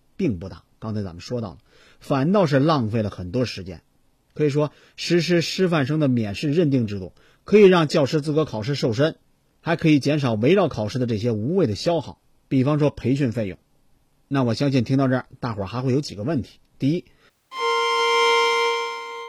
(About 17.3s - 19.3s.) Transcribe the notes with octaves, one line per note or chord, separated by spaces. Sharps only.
A#4 C6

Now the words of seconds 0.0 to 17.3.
并不大。刚才咱们说到了，反倒是浪费了很多时间。可以说，实施师范生的免试认定制度，可以让教师资格考试瘦身，还可以减少围绕考试的这些无谓的消耗，比方说培训费用。那我相信听到这儿，大伙儿还会有几个问题：第一，